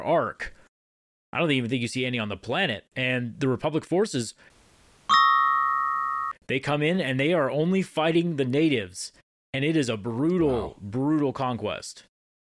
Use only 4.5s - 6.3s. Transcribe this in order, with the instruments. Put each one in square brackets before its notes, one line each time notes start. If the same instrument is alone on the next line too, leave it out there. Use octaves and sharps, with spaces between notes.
[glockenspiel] C#6 D#6 E6 A#6